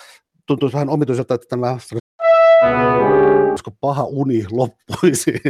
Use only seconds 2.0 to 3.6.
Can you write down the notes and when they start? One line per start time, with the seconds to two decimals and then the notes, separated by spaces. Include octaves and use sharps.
2.22 E5
2.63 C#2 B2 B3
2.99 D2 G#3 C#4 G4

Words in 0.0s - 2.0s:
tuntuu vähän omituiselta, että tämä